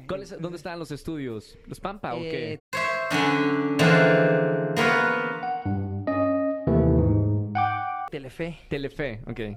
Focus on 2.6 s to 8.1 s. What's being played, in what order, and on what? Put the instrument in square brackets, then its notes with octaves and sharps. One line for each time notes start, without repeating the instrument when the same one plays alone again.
[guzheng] C5 C#5 E5
D3 F#3 C#4 D4
D3 E3 F3 G#3 A#3 C4
A#3 B3 F4 B4 C#5
[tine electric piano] F#5
G2
C#4 D#5
D#2 C3 E3 A3
G#2
F#5 G5 D6